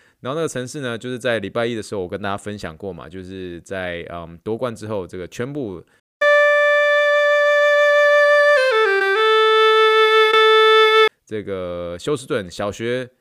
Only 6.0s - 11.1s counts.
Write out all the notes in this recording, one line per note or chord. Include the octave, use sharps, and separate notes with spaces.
D5
C5
A4
G4
G4
A4
A4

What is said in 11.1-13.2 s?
这个休斯顿小学。